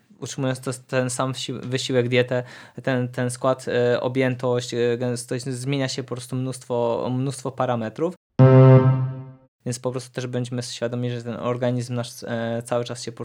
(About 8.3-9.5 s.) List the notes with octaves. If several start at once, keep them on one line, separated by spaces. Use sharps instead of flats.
C3